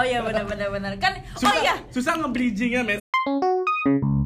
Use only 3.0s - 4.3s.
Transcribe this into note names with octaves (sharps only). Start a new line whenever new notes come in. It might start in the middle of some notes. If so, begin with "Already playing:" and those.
C6
C#4
F#4
D#6
C#3
C#2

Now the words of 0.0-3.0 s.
iya benar benar benar. Kan Susah, oh iya. susah nge-bridgingnya men